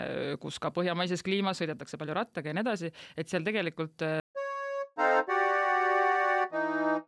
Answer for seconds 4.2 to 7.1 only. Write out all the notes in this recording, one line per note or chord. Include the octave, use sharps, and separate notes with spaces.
C#5
C4 D#4 A4 C5 F5 A#5
F#4 G4 D5 F#5
E3 D#4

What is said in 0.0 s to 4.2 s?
kus ka põhjamaises kliimas sõidetakse palju rattaga ja nii edasi, et seal tegelikult